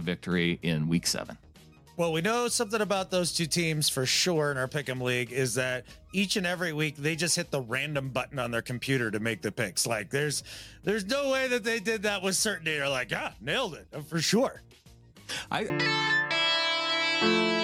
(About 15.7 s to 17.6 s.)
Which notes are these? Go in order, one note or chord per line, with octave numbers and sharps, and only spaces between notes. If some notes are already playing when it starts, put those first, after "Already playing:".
Already playing: D3 F3
B4
A4
E4
F3 A3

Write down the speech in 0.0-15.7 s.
victory in week seven. Well, we know something about those two teams for sure in our Pick'em League is that each and every week they just hit the random button on their computer to make the picks. Like there's there's no way that they did that with certainty. They're like, yeah, nailed it for sure. I,